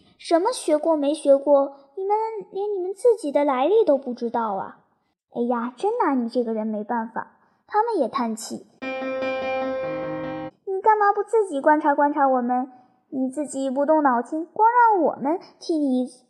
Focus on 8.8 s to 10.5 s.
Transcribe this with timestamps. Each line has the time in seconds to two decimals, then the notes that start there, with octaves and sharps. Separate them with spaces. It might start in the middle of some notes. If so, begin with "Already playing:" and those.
8.82 C4
9.01 C4
9.22 C4
9.42 C4
9.62 C4
9.83 D#3
10.03 D#3
10.23 C4